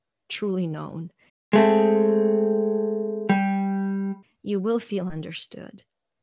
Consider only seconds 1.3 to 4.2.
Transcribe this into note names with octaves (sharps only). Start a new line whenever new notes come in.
G#3 A3 C4
G3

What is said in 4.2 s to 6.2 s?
you will feel understood